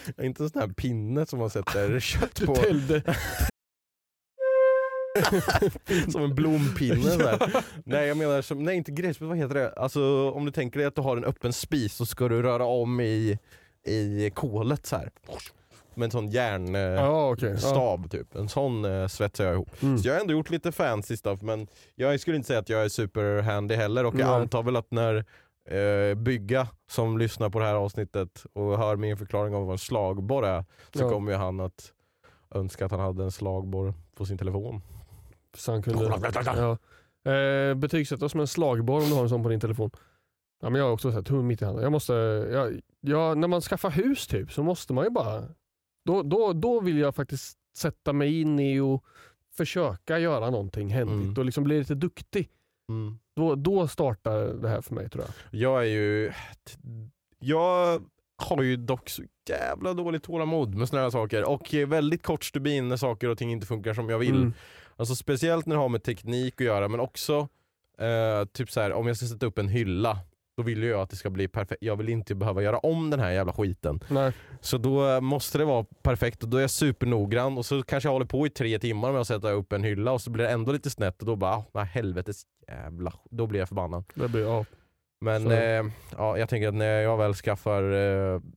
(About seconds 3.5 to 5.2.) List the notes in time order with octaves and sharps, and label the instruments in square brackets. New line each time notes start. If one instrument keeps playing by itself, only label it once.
[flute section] C5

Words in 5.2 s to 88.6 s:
som en blompinne. här. Nej jag menar, som, nej inte grillspett, vad heter det? Alltså om du tänker dig att du har en öppen spis så ska du röra om i, i kolet så här. Med en sån järnstab Ja okej. Ja. typ. En sån eh, svetsar jag ihop. Mm. Så jag har ändå gjort lite fancy stuff men jag skulle inte säga att jag är superhandy heller och jag antar väl att när eh, Bygga som lyssnar på det här avsnittet och hör min förklaring av vad en slagborr är så Ja. kommer ju han att önska att han hade en slagborr på sin telefon. Så han kunde... Ja. Eh, betygsätta som en slagborr om du har en sån på din telefon. Ja, men jag har också sett tummen mitt i handen. Jag måste, jag, jag, när man skaffar hus typ så måste man ju bara... Då, då, då vill jag faktiskt sätta mig in i och försöka göra någonting händigt Mm. och liksom bli lite duktig. Mm. Då, då startar det här för mig tror jag. Jag är ju... Jag har ju dock så jävla dåligt tålamod med såna här saker och väldigt kort stubin när saker och ting inte funkar som jag vill. Mm. Alltså speciellt när det har med teknik att göra men också eh, typ så här, om jag ska sätta upp en hylla då vill ju jag att det ska bli perfekt. Jag vill inte behöva göra om den här jävla skiten. Nej. Så då eh, måste det vara perfekt och då är jag supernoggrann och så kanske jag håller på i tre timmar med att sätta upp en hylla och så blir det ändå lite snett och då bara, ah, helvetes jävla Då blir jag förbannad. Det blir, ja. Men eh, ja, jag tänker att när jag väl skaffar eh,